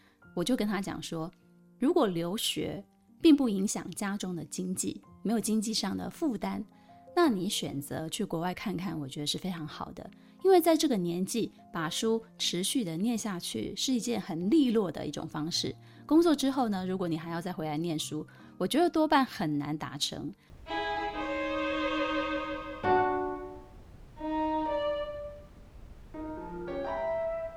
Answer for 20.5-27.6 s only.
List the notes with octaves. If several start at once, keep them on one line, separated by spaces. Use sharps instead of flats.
E4 G#4
D#4 C5 C#5
D4 F#4
D#4
D5
D#4 A#4
F3
C#4 G4 C#5
E5 G5 A#5 B5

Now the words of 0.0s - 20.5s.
我就跟他讲说，如果留学并不影响家中的经济，没有经济上的负担。那你选择去国外看看，我觉得是非常好的，因为在这个年纪把书持续的念下去是一件很利落的一种方式。工作之后呢，如果你还要再回来念书，我觉得多半很难达成，